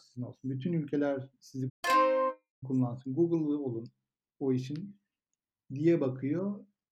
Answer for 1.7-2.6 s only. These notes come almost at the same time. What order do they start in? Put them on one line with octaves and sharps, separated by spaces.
F4 C5 C4 D#4